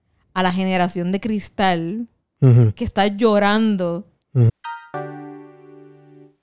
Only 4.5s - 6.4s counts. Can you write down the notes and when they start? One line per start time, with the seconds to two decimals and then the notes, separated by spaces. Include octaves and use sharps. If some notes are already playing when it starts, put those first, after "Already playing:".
4.64 A#5 D#6 F6 G6 B6
4.94 D3 D4 F#4 G4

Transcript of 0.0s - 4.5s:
a la generación de cristal que está llorando